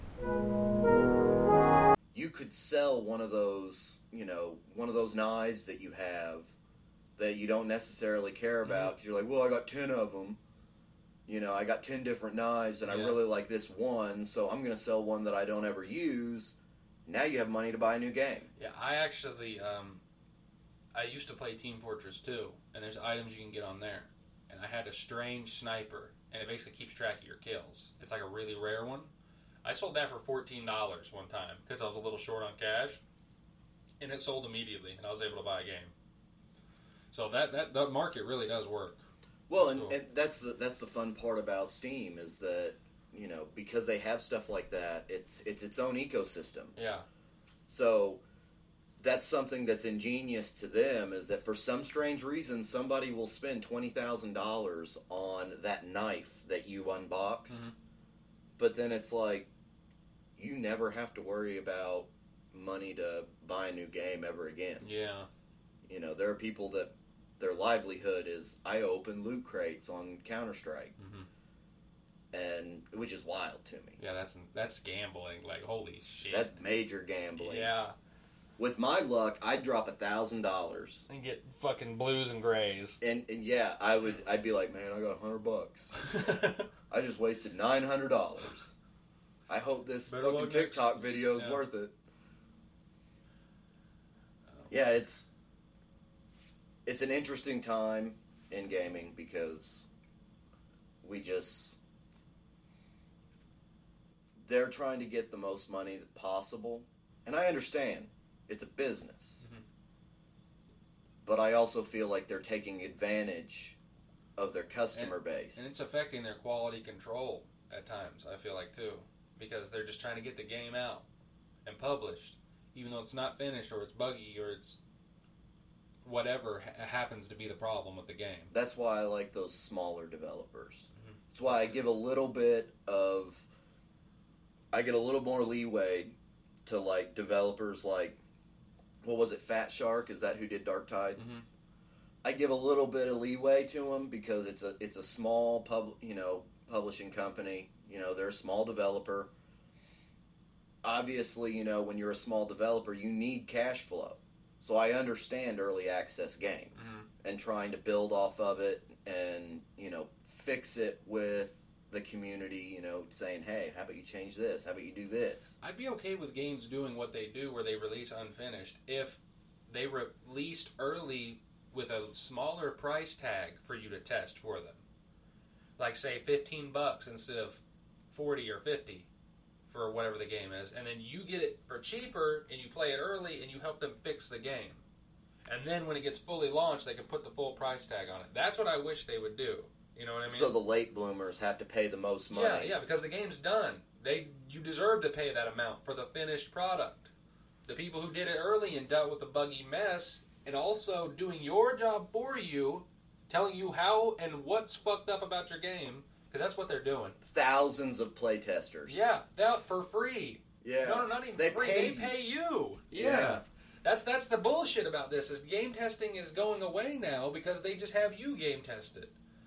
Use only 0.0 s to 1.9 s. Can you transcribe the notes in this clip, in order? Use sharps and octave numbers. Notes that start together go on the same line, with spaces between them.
A#2 G#3 B4
E2 B2 G#3 A#4
F#2 D#3 F#3 G#4